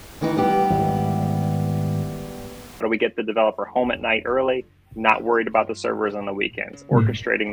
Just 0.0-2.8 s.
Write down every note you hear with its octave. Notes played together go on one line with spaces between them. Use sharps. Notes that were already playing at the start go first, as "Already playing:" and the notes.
D#3 E3 D#4
G3 B3 G4
G#1 E3